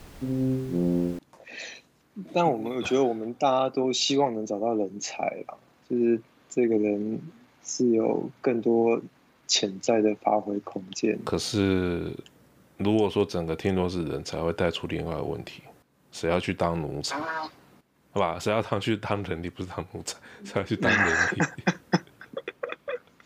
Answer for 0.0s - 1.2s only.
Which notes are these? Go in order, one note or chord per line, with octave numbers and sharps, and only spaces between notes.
C3
F2